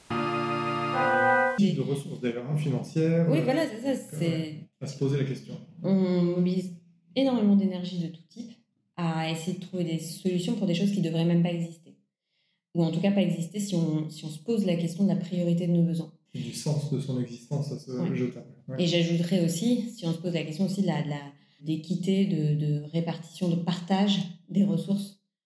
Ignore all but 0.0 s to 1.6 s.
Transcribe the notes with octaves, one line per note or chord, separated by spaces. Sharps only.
A#2 D3 F5 D#6
B3 B4 C5 G5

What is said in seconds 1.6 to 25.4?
Tout type de ressources d'ailleurs, hein, financières. Oui, voilà, c'est ça. C'est... À se poser la question. On mobilise énormément d'énergie de tout type à essayer de trouver des solutions pour des choses qui ne devraient même pas exister. ou en tout cas pas exister si on, si on se pose la question de la priorité de nos besoins. Et du sens de son existence à ce jetable. Et j'ajouterais aussi, si on se pose la question aussi de la, d'équité, de, de, répartition, de partage des ressources